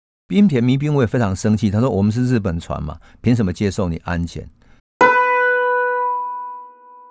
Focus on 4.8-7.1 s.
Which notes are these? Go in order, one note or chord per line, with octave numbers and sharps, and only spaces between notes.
B4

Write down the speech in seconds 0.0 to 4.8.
滨田弥兵卫非常生气，他说：“我们是日本船嘛，凭什么接受你安检？”